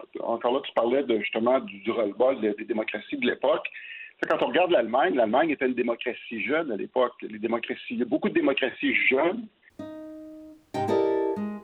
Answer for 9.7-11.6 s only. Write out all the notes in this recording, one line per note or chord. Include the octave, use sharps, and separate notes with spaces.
D#4
G#2 C3 D#4 G5
E4 G4 A4 A#4 D5 D#5
G#3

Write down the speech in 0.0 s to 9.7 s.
encore là, tu parlais de, justement du, du roll-ball des, démocraties de l'époque. Quand on regarde l'Allemagne, l'Allemagne était une démocratie jeune à l'époque. Les démocraties, il y a beaucoup de démocraties jeunes